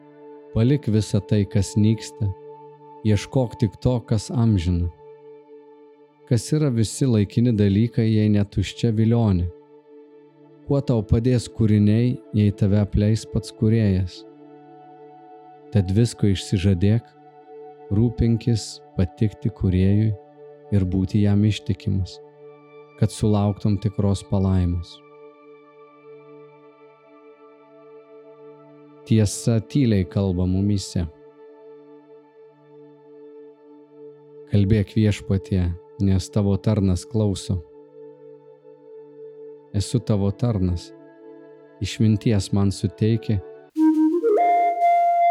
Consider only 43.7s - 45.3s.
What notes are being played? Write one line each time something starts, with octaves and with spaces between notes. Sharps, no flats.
D#4
D#4
F4
A#4
G#4
F5
F5